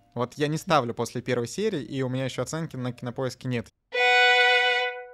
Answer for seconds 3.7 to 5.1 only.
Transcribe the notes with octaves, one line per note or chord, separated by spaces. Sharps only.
B4 F#5